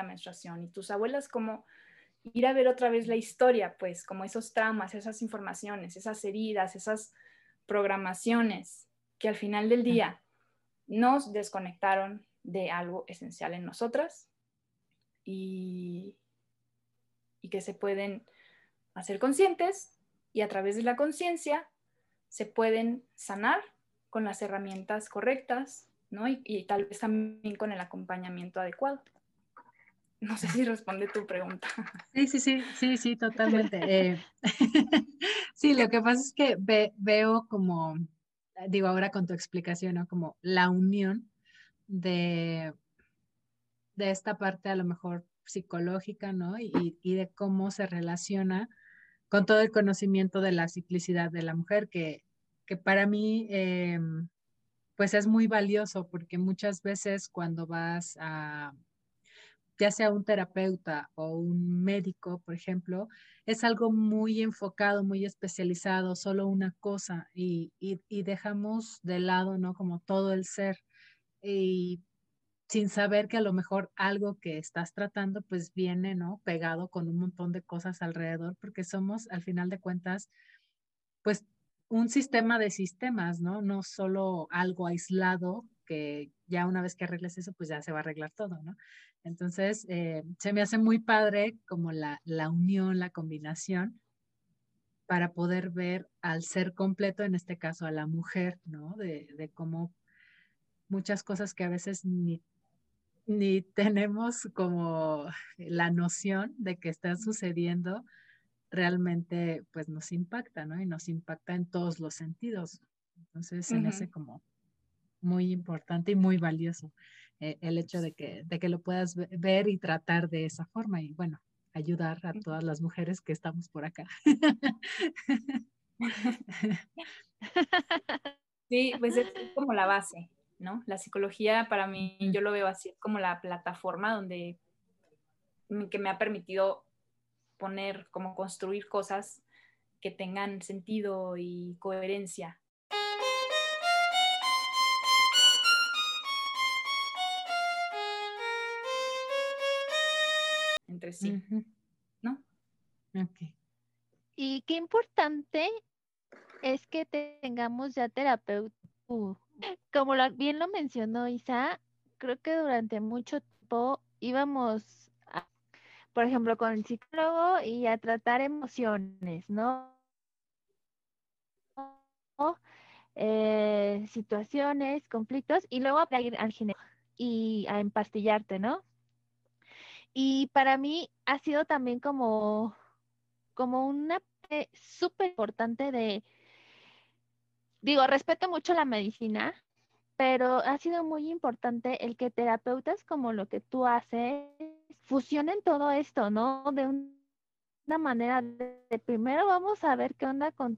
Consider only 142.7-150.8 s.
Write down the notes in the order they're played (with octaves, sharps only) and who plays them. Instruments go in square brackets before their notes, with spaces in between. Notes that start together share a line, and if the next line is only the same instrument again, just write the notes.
[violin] G#4
C5
D#5
F5
F#5
C6
C6
C6
F#6
F6
D#6
C#6
C6
C#6
F#5
F5
G#4
A#4
C5
C#5
C#5
D#5